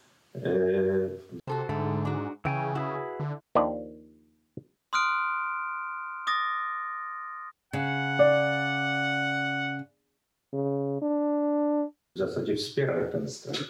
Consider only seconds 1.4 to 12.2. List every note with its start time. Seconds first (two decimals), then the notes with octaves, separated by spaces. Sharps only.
1.47 C3 F#4 A4 C5
1.69 G#2 D3 A3
2.05 D4 F#4
2.45 C#3 E3 C#4 G5 G#5
2.75 E4 F#4 G#4 B4
3.20 D3
3.55 D#2 D#3 F3 D4 G4 D5
4.93 C6 D#6 F6 F#6 D7
6.27 D6 D#6 A6 A#6
7.73 C#3 F#5
8.19 D5
10.53 C#3
11.02 D4